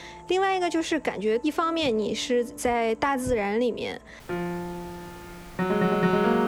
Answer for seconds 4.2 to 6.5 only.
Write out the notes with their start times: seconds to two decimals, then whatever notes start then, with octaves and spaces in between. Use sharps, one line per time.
4.29 F3
5.59 F#3
5.70 G#3
5.81 F#3
5.92 G#3
6.03 F#3
6.13 G#3
6.24 A#3